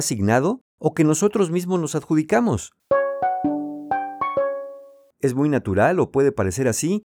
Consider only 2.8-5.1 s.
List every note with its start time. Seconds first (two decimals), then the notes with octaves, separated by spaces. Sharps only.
2.91 C#5
3.22 F#5
3.44 D4
3.91 G5
4.21 C#6
4.37 C#5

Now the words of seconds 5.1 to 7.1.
Es muy natural o puede parecer así.